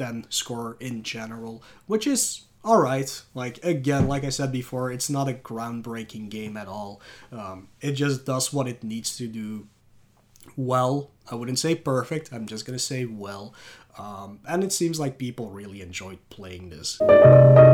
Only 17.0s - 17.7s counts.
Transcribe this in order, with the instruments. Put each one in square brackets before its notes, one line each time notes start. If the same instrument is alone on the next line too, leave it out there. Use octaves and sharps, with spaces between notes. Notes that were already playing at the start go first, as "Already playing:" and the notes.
Already playing: [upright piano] D#5
D5
[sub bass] C3 [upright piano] D#5
[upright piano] D5
D#5